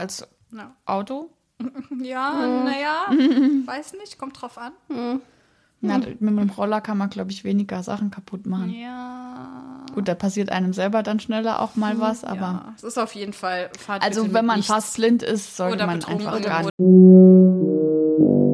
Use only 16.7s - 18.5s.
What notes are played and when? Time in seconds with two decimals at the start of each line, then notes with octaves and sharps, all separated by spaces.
16.80 F#3
17.61 D#3
18.20 G1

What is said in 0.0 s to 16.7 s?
als Ja. Auto. ja, naja, weiß nicht, kommt drauf an. Na, mit dem Roller kann man, glaube ich, weniger Sachen kaputt machen. Ja. Gut, da passiert einem selber dann schneller auch mal was, aber. ja. Es ist auf jeden Fall. Fahrt Also, wenn man fast blind ist, sollte oder man betrunken einfach gar nicht.